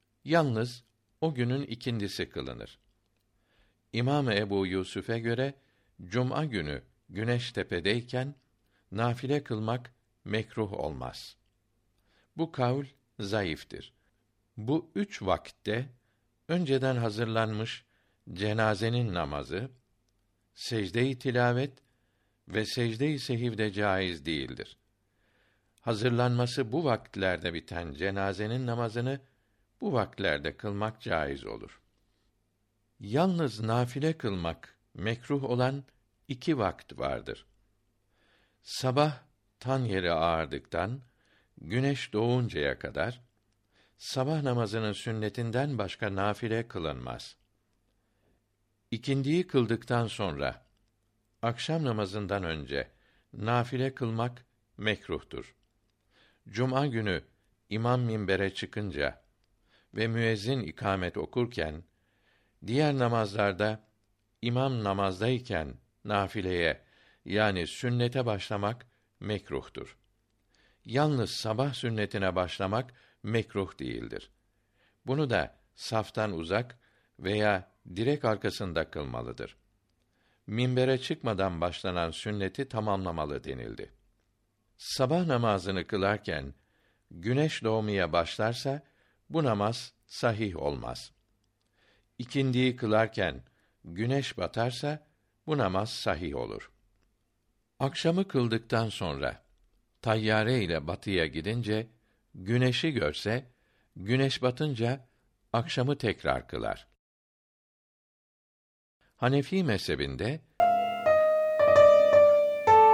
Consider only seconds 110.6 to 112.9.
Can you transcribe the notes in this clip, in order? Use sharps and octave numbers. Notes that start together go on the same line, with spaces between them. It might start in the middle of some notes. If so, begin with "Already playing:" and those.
Already playing: E5 F5
D#5
D5
D#5
D5
D5
A4